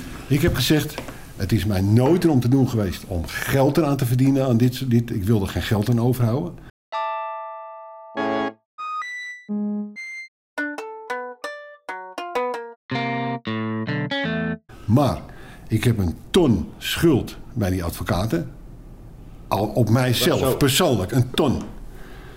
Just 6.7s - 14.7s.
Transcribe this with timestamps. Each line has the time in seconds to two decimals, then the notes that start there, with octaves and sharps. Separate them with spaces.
6.92 E5 A5 D6
8.17 A2 C#4 G#4
8.78 D#6
9.02 B6
9.49 G#3
9.96 C7
10.58 D4
10.78 A4
11.10 B3
11.44 D5
11.89 F#3
12.18 F4
12.35 B3
12.54 A#3
12.91 C3 A#3
13.47 A2
13.87 B1 D3
14.11 C#4
14.24 E2 A3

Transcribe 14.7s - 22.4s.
Maar ik heb een ton schuld bij die advocaten. Al op mijzelf, persoonlijk, een ton.